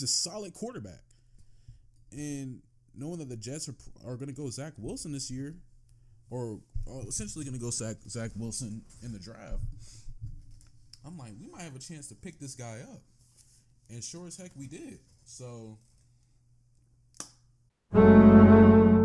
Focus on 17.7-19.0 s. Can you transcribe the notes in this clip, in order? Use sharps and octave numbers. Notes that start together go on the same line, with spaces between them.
F#1 F#3 G#3 A3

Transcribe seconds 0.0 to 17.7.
a solid quarterback. And knowing that the Jets are are going to go Zach Wilson this year, or uh, essentially going to go Zach Zach Wilson in the draft, I'm like, we might have a chance to pick this guy up. And sure as heck we did. So